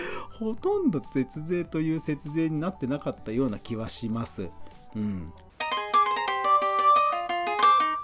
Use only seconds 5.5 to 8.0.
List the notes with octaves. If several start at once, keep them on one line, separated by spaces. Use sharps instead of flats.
D#5 A#5
C6
G#4
G#4 D6
C6
C5
A#5
G4 C6
D5
G4
D5
D#5 D#6
F4
F4
G#4
C6
C5 D6
D#4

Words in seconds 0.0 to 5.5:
ほとんど節税という節税になってなかったような気はします。うん。